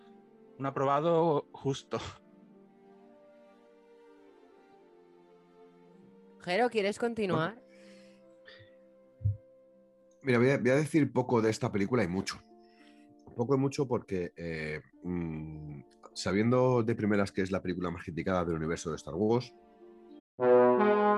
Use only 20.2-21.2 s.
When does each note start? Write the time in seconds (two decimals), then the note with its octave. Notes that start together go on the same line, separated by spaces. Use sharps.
20.40 B2
20.78 G#3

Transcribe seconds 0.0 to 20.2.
Un aprobado justo. Jero, ¿quieres continuar? Mira, voy a, decir poco de esta película y mucho. Poco y mucho porque eh, mm, sabiendo de primeras que es la película más criticada del universo de Star Wars,